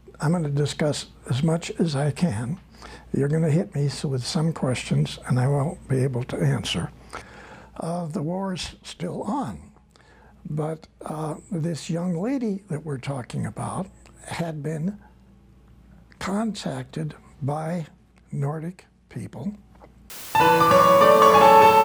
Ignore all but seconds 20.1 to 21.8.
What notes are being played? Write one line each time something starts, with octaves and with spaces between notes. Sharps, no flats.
A5
E3 B4 B5
D6
F#2 C#5 C#6
A3 D5 D6
C#5 C#6
F#2 G#5
A4 A5
A4 A5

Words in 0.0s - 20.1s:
I'm going to discuss as much as I can. You're going to hit me with some questions, and I won't be able to answer. Uh, the war is still on, but uh, this young lady that we're talking about had been contacted by Nordic people